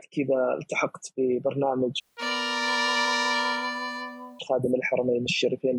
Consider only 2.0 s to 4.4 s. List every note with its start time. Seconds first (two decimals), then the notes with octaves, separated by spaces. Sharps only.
2.20 B3 A#4 D5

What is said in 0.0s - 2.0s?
كذا التحقت ببرنامج